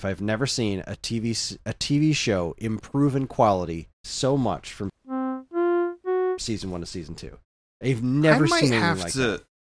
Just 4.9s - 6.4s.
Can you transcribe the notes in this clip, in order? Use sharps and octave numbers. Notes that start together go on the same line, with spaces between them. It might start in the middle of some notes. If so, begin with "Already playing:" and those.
C4
F4
F#4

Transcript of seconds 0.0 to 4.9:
I've never seen a TV s- a TV show improve in quality so much from